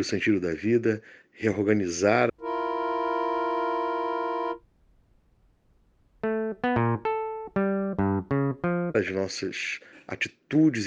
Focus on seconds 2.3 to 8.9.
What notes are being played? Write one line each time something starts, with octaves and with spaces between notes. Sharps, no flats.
E4 F4 A#4
A3
B3
A#2
A4
G3
G2
C#3
F3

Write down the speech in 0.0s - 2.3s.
sentido da vida, reorganizar